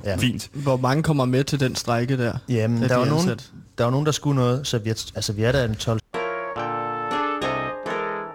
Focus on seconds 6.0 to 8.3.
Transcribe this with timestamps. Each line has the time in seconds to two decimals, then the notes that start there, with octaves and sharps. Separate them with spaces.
6.14 F3 E4 A#4 C#5
6.56 A#2 D3 A4 G5
7.11 D4 G#4
7.42 C2 C3 A4 C5 D#5 G#5 A#5
7.86 E3 G#3 A4 A#4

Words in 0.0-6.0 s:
Ja. Fint. hvor mange kommer med til den strække der? Jamen, Da der de var, er nogen? Der var nogen, der skulle noget, så vi er, altså, vi er der en 12